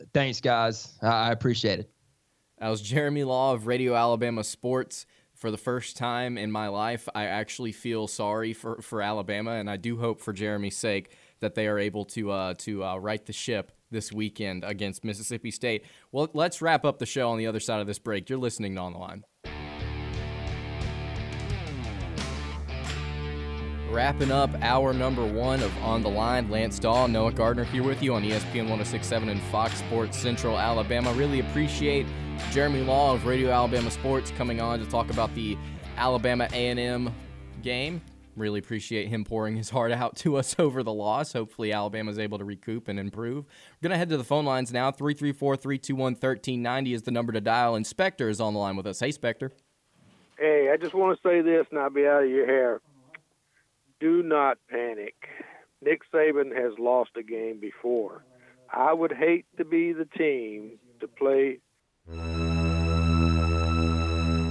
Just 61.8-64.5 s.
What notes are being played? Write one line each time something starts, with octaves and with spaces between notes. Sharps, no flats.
E2 E6